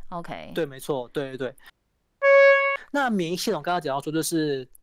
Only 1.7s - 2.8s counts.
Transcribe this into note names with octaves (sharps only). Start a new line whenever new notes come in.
C#5